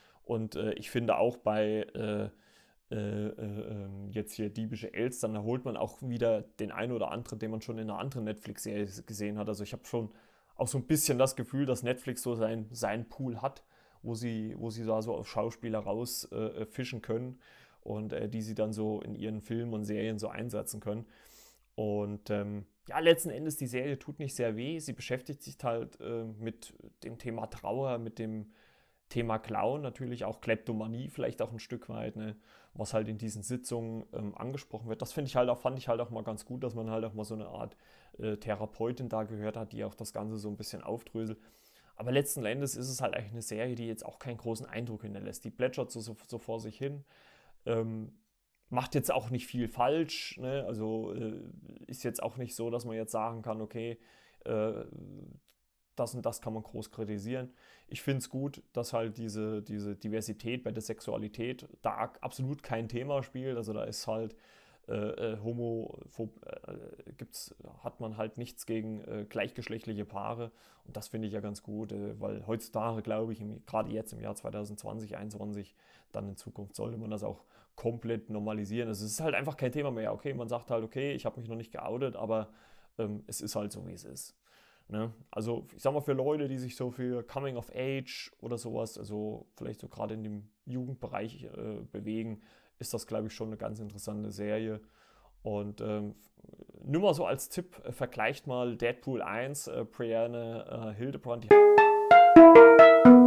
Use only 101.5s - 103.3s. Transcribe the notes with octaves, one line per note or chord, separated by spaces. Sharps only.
G#4
A5
F5
E4
A#4
E5
B3